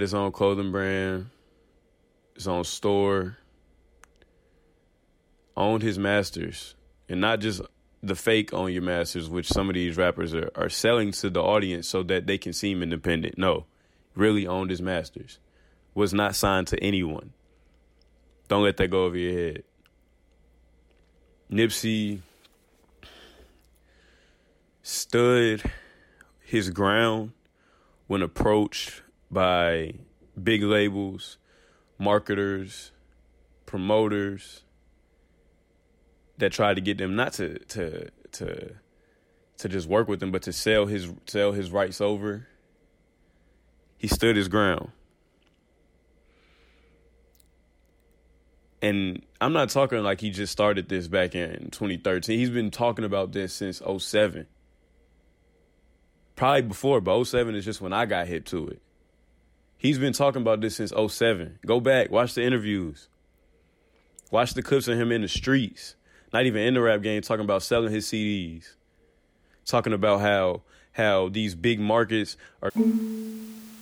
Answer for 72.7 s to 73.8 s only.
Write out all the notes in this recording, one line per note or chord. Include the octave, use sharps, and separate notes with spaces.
A3 A#3 A4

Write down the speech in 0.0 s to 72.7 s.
his own clothing brand, his own store. Owned his masters, and not just the fake own your masters, which some of these rappers are, are selling to the audience so that they can seem independent. No, really owned his masters. Was not signed to anyone. Don't let that go over your head. Nipsey stood his ground when approached by big labels, marketers, promoters that tried to get them not to to to to just work with him, but to sell his sell his rights over. He stood his ground. And I'm not talking like he just started this back in 2013. He's been talking about this since 07. Probably before, but 07 is just when I got hit to it. He's been talking about this since 07. Go back, watch the interviews. Watch the clips of him in the streets. Not even in the rap game, talking about selling his CDs. Talking about how how these big markets are